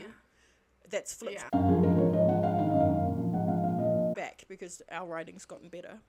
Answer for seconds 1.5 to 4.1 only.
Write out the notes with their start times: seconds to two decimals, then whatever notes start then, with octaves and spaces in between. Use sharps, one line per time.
1.53 F#2 F5
1.68 F3 G#4
1.83 G#2 A#4
1.98 F3 C#5
2.13 G#2 D#5
2.28 F3 F#5
2.43 G#2 F5
2.58 D#3 F5
2.70 F#2 D#5
2.80 F5
2.89 F#2
3.03 A#2
3.18 F3
3.33 G#2 F#5
3.48 F3 F5
3.63 A#2 F5
3.79 F3 D#5
3.94 A#2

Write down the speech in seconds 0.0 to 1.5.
Yeah. That's flipped Yeah.